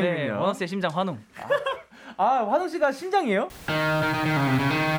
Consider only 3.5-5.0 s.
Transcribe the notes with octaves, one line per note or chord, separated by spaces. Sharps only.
D#3
D#3
D#3
D#3
C#3
C3
C#3
D#3